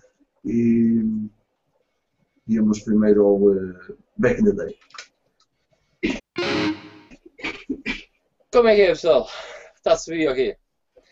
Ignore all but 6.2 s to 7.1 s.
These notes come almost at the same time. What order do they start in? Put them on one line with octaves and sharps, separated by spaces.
F4 C#5 G#4 D4 D#4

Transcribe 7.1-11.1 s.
Como é que é, pessoal? Está a subir aqui?